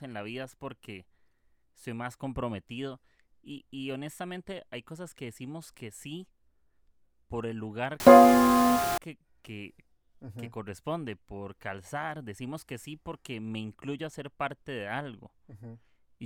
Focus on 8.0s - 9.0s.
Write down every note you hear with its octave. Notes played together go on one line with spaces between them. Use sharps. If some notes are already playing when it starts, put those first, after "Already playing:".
B3 F4 G4 G#4 C#5